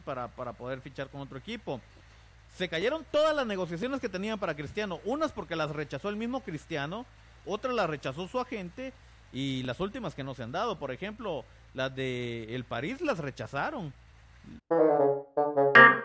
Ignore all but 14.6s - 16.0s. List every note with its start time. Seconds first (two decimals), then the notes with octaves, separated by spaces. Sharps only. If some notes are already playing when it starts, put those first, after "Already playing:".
14.71 E3
14.79 D#3
14.89 D3
14.99 C#3
15.37 D3
15.56 C#3
15.75 C3 A#3 C4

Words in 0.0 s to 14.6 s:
para, para poder fichar con otro equipo. Se cayeron todas las negociaciones que tenían para Cristiano, unas porque las rechazó el mismo Cristiano, otras las rechazó su agente y las últimas que no se han dado, por ejemplo, las de el París las rechazaron.